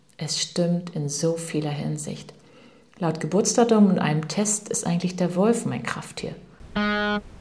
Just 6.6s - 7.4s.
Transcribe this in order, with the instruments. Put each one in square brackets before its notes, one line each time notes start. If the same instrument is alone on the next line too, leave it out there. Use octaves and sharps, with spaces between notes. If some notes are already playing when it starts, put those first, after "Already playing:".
[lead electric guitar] G#3